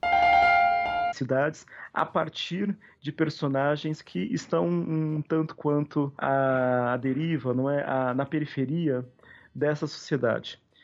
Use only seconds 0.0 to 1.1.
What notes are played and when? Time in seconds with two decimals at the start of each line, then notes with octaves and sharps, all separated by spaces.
0.03 F5
0.12 G5
0.22 F5
0.33 G5
0.42 F5
0.86 F5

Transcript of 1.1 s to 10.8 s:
cidades a partir de personagens que estão um tanto quanto à deriva, não é, a, na periferia dessa sociedade.